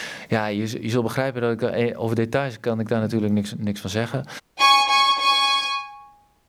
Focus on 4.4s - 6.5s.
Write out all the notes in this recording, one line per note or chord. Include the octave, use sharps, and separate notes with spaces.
G#5 C#6
G#5 C#6
G#5 C#6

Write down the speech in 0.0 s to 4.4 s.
Ja, je, je zult begrijpen dat ik eh, over details kan ik daar natuurlijk niks, niks van zeggen.